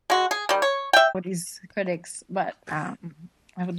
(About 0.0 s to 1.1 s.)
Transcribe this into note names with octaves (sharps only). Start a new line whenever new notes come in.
G#3 F#4
G#4
D#3 G3
C#5
E5 G5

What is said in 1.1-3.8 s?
with these critics?" But um, I would